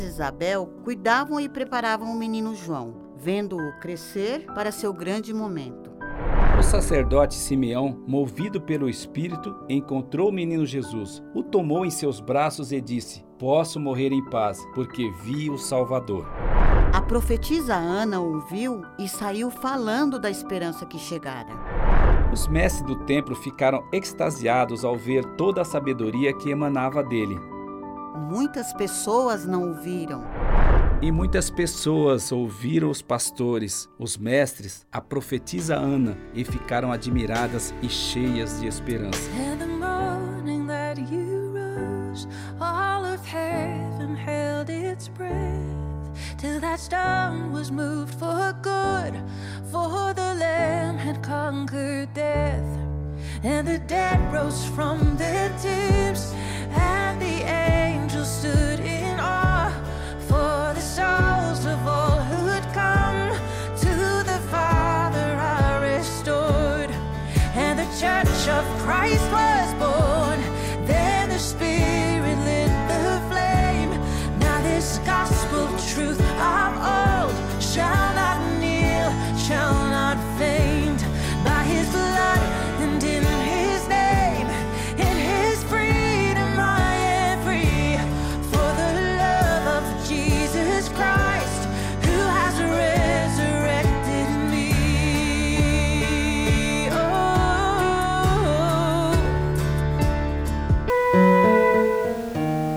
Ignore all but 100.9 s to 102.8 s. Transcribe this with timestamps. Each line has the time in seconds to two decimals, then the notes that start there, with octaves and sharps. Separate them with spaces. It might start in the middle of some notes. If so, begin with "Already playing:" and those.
Already playing: B4
101.13 F#3
101.44 A3
101.74 A3
102.04 A#3
102.35 D#3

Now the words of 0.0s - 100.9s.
Isabel cuidavam e preparavam o menino João, vendo-o crescer para seu grande momento. O sacerdote Simeão, movido pelo Espírito, encontrou o menino Jesus, o tomou em seus braços e disse: Posso morrer em paz, porque vi o Salvador. A profetisa Ana ouviu e saiu falando da esperança que chegara. Os mestres do templo ficaram extasiados ao ver toda a sabedoria que emanava dele. Muitas pessoas não o viram. E muitas pessoas ouviram os pastores, os mestres, a profetisa Ana e ficaram admiradas e cheias de esperança. For the Lamb had conquered death, and the dead rose from their